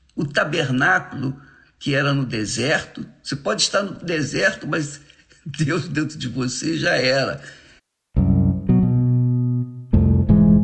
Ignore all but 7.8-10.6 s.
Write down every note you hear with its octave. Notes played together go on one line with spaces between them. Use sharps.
C2 F#2
B2 F#3
B2
C2 F2 A3
F1 G#2 E3 G#3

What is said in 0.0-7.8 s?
o tabernáculo que era no deserto. Você pode estar no deserto, mas Deus dentro de você já era.